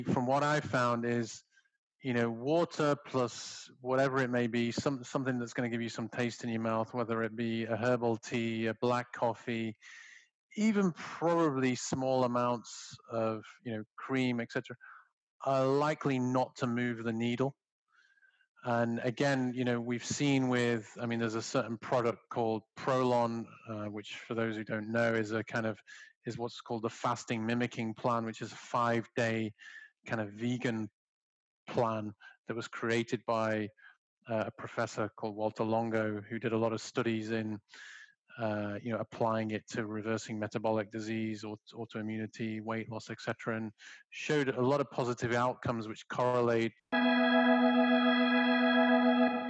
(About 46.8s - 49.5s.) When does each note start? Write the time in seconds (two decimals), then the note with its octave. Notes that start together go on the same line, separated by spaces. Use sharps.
46.92 B3 E5 G#5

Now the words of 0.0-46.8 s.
from what I've found, is you know, water plus whatever it may be, some something that's going to give you some taste in your mouth, whether it be a herbal tea, a black coffee, even probably small amounts of you know cream, etc. are likely not to move the needle. And again, you know, we've seen with, I mean, there's a certain product called Prolon, uh, which for those who don't know is a kind of, is what's called the fasting mimicking plan, which is a five day kind of vegan plan that was created by uh, a professor called Walter Longo, who did a lot of studies in uh, you know, applying it to reversing metabolic disease, or autoimmunity, weight loss, etc., and showed a lot of positive outcomes, which correlate